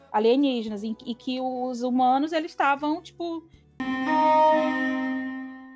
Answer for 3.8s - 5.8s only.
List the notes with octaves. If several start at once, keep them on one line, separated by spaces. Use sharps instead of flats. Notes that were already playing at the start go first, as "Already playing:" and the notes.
Already playing: C4
D#4
C4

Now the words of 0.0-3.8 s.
Alienígenas. E, e que os humanos, eles estavam, tipo,